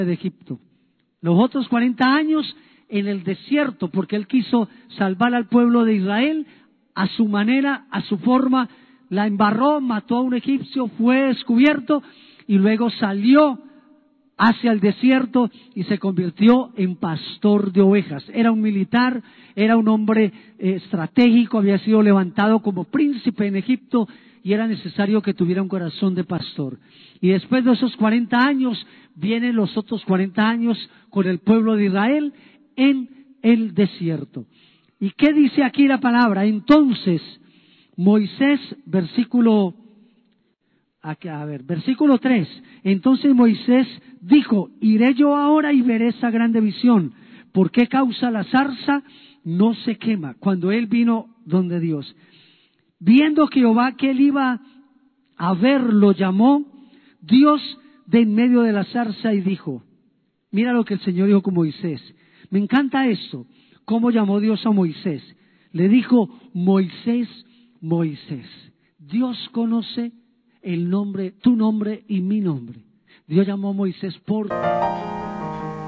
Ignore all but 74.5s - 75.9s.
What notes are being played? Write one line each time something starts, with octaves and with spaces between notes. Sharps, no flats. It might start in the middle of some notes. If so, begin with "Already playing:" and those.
Already playing: A#2 F3 A#4 C5 D5 D#5
F3 D5 F5
G#3 G5 A#5
G#3
G#3
D#3
D#3